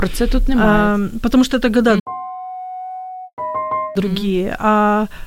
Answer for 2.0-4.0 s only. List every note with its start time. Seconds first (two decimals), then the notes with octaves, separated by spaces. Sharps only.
2.07 F#5 C6
3.38 D#5 B5
3.55 C6
3.71 C6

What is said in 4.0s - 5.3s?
другие. А